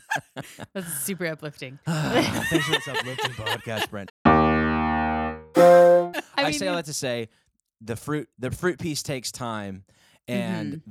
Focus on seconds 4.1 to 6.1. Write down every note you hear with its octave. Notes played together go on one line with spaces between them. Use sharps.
D#2 D6
F3 F4 C5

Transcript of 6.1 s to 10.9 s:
I, I mean, say all that to say the fruit the fruit piece takes time, and Mm-hmm.